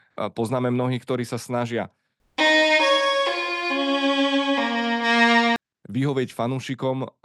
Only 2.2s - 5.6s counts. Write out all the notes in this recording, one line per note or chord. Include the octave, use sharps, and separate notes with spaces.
D#4
C#5
F4
C#4
A#3
A#3